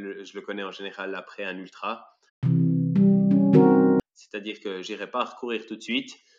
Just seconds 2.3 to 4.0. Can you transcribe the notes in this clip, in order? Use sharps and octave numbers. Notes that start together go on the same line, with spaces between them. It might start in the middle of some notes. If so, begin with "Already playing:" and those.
C3 E3
G3
C#4
D#3 C4 F#4 A#4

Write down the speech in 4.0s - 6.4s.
C'est-à-dire que j'irai pas recourir tout de suite,